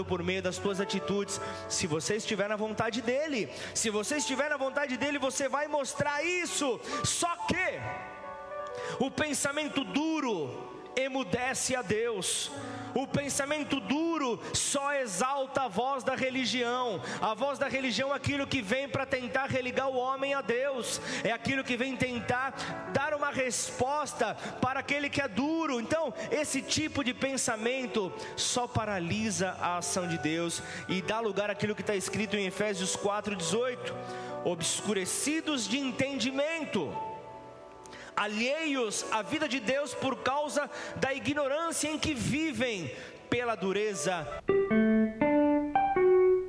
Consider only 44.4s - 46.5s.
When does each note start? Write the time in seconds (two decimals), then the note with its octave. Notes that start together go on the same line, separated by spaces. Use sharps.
44.49 G4
44.71 A3
45.21 D4
45.75 G5
45.96 F#4